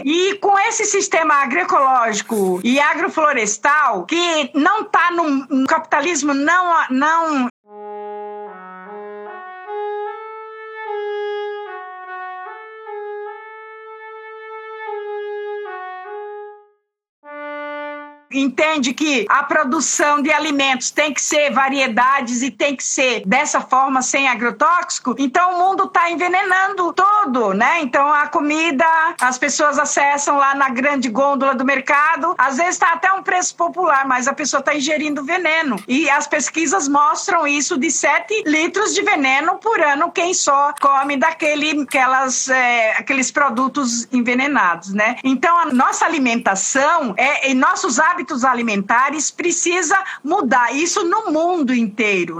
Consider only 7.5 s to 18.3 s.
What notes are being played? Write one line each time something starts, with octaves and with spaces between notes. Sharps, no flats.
G#3
F#3
G#3
F#4
G#4
A4
G#4
F#4
F#4
A4
G#4
A4
G#4
F#4
G#4
D4